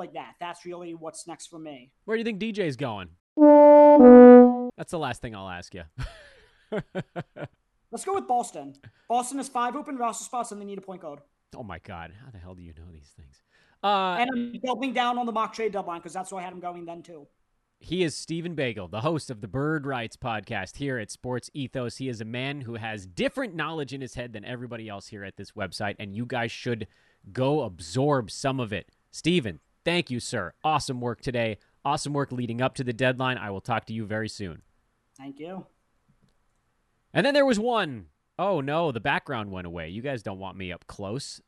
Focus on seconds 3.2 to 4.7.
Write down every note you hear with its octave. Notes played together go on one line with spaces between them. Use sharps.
D4
B3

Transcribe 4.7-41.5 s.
That's the last thing I'll ask you. Let's go with Boston. Boston has five open roster spots, and they need a point guard. Oh my God! How the hell do you know these things? Uh, and I'm doubling down on the mock trade deadline because that's where I had him going then too. He is Stephen Bagel, the host of the Bird Writes podcast here at Sports Ethos. He is a man who has different knowledge in his head than everybody else here at this website, and you guys should go absorb some of it. Stephen, thank you, sir. Awesome work today. Awesome work leading up to the deadline. I will talk to you very soon. Thank you. And then there was one. Oh no, the background went away. You guys don't want me up close.